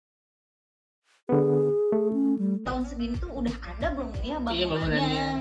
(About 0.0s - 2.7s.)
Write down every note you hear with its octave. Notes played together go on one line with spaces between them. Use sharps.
D3 B3 G#4
A3
C#4
G3